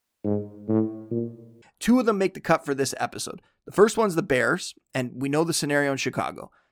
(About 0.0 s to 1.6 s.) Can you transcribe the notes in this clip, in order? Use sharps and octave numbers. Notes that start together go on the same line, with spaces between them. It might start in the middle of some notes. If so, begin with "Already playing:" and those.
G#2
A2
A#2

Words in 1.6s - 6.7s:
Two of them make the cut for this episode. The first one's the Bears, and we know the scenario in Chicago.